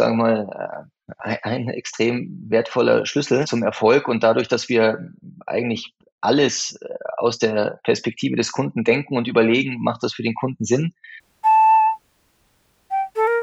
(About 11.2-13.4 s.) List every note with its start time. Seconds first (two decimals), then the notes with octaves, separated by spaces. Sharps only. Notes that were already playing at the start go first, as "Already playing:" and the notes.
11.44 A5
12.91 G5
13.16 A4
13.27 A#4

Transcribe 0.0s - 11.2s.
sagen mal, äh, ein, ein extrem wertvoller Schlüssel zum Erfolg. Und dadurch, dass wir eigentlich alles äh, aus der Perspektive des Kunden denken und überlegen, macht das für den Kunden Sinn,